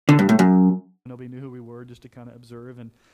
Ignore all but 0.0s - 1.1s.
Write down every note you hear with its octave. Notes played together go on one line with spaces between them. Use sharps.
D3
G2
A2
F#2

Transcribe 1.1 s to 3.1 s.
Nobody knew who we were, just to kind of observe. And,